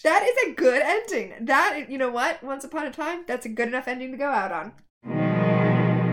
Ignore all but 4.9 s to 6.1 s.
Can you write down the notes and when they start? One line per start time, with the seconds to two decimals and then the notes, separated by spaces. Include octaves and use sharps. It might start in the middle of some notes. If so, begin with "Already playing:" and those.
5.06 B2 D#3 F3 G3 G#3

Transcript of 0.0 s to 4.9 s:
That is a good ending. That, you know what? Once upon a time, that's a good enough ending to go out on.